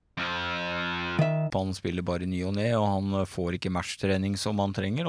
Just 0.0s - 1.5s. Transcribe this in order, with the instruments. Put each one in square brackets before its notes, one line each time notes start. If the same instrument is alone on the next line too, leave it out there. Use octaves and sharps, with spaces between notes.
[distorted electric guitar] F2 F3
[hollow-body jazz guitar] D#3 E5